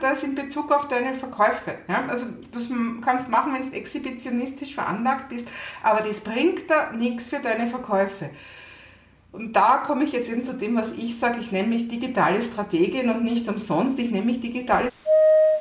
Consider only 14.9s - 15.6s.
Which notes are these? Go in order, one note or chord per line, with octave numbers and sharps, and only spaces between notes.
D#5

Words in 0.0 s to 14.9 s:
das in Bezug auf deine Verkäufe? Ja. Also das kannst machen, wenn du exhibitionistisch veranlagt bist, aber das bringt dir nichts für deine Verkäufe. Und da komme ich jetzt eben zu dem, was ich sage. Ich nenne mich digitale Strategin und nicht umsonst. Ich nenne mich digitale